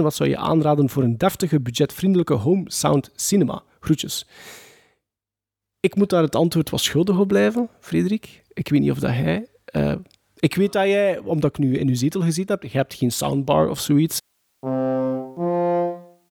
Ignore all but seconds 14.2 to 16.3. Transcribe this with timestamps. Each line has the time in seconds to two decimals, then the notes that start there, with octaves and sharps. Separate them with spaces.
14.64 C3
15.38 F3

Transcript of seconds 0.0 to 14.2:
wat zou je aanraden voor een deftige, budgetvriendelijke home sound cinema? Groetjes. Ik moet daar het antwoord wat schuldig op blijven, Frederik. Ik weet niet of dat hij. eh, Ik weet dat jij, omdat ik nu in uw zetel gezien heb, je hebt geen soundbar of zoiets.